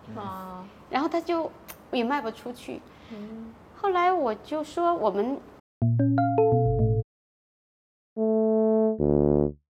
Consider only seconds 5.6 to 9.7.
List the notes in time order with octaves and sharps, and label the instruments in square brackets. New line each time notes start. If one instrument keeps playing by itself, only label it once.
[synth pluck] A#2
C#4
F5
A4
B2
G1
A2
[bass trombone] A3
D2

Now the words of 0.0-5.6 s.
啊，然后他就也卖不出去。后来我就说我们。